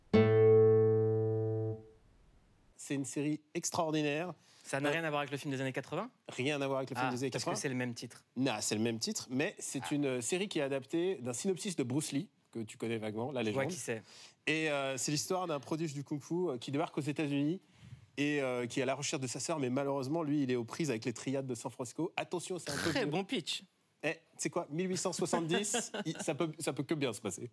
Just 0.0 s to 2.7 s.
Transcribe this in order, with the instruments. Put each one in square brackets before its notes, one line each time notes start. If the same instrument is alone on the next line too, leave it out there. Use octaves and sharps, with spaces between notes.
[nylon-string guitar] A2 A3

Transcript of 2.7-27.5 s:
C'est une série extraordinaire. Ça n'a rien à voir avec le film des années 80 Rien à voir avec le film Ah, des années Parce 80. que c'est le même titre. Non, c'est le même titre, mais c'est une euh, série qui est adaptée d'un synopsis de Bruce Lee, que tu connais vaguement, la Je vois légende. qui c'est. Et euh, c'est l'histoire d'un prodige du kung-fu euh, qui débarque aux États-Unis et euh, qui est à la recherche de sa sœur, mais malheureusement, lui, il est aux prises avec les triades de San Francisco. Attention, c'est un peu. Très bon pitch, Eh, c'est quoi 1870 il- ça, peut, ça peut que bien se passer.